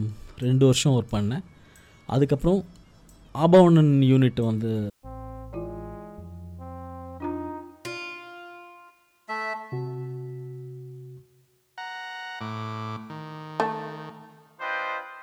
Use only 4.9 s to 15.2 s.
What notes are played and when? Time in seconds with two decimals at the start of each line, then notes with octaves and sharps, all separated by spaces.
5.04 A1 C4
5.53 E3 G#3 E4 F4
6.18 F2
6.60 C4
7.20 D4 D#4 F4 A#5
7.85 F4
9.29 A3 E5
9.72 C3 F#4
11.78 F#5 A#5
12.41 A2 D6
13.10 D#3
13.60 A3
14.61 D4 F4 B4 C5 D#5 G5